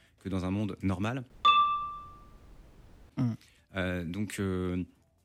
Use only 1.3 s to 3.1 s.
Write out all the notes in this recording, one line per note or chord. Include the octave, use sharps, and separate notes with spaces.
D6 E7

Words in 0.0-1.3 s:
que dans un monde normal.